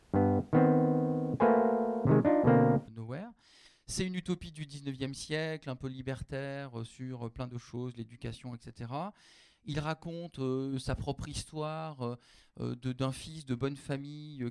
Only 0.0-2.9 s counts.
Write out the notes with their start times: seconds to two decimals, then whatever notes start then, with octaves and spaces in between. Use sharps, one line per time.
0.14 G2 B3
0.53 D#3 B3 C4
1.40 A3 A#3 F#4 B4 C5 G#5
2.07 C3 D#3 G#3
2.25 D4 D#4 F4
2.44 B2 D3 A#3 C4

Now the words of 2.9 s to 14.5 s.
Nowhere. C'est une utopie du 19e siècle, un peu libertaire euh, sur euh, plein de choses, l'éducation, etc. Il raconte euh, sa propre histoire d'un fils de bonne famille